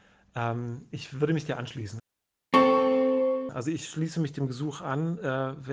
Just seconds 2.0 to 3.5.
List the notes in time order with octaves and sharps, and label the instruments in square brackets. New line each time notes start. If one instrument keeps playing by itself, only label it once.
[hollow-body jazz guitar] C4 A4 [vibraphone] C5 [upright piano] C#6